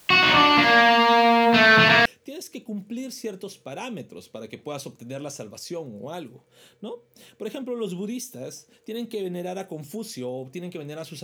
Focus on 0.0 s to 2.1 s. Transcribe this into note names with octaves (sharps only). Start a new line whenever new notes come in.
F#4
D#4
D4
A#3
A3
A3
A#3